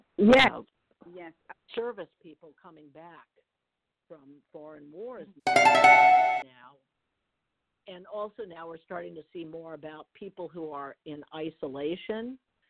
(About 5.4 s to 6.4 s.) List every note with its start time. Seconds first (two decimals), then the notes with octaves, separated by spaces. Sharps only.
5.47 F#5
5.56 F5
5.65 A5
5.75 E5
5.84 F#5